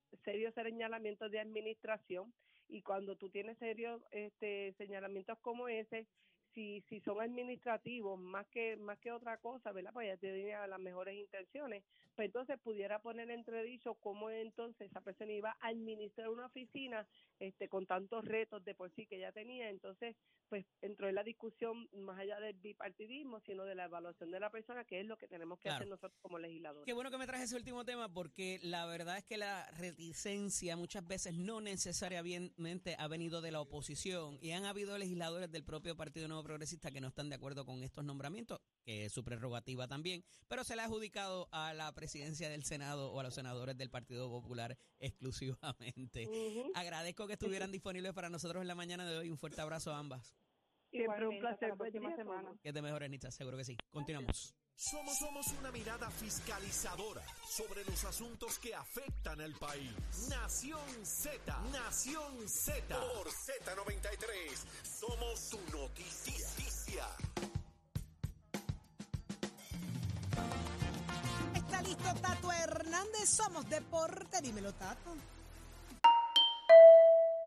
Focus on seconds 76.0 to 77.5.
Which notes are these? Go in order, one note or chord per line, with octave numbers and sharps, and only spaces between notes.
A#5
G7
E5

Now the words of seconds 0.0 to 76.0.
serios señalamientos de administración y cuando tú tienes serios este señalamientos como ese si si son administrativos más que más que otra cosa, ¿verdad? Pues ya tenía las mejores intenciones, pues entonces pudiera poner entredicho cómo entonces esa persona iba a administrar una oficina este con tantos retos de por sí que ya tenía, entonces pues entró en la discusión más allá del bipartidismo, sino de la evaluación de la persona, que es lo que tenemos que Claro. hacer nosotros como legisladores. Qué bueno que me traje ese último tema porque la verdad es que la reticencia muchas veces no necesariamente ha venido de la oposición y han habido legisladores del propio Partido Nuevo Progresista que no están de acuerdo con estos nombramientos, que es su prerrogativa también, pero se le ha adjudicado a la presidencia del Senado o a los senadores del Partido Popular exclusivamente. Agradezco que estuvieran disponibles para nosotros en la mañana de hoy. Un fuerte abrazo a ambas. Siempre un placer. próxima semana. Que te mejores, Nita, seguro que sí. Continuamos. Somos, somos una mirada fiscalizadora sobre los asuntos que afectan al país. Nación Z, Nación Z. Por Z93, somos su noticia. Está listo Tato Hernández, somos deporte, dímelo Tato.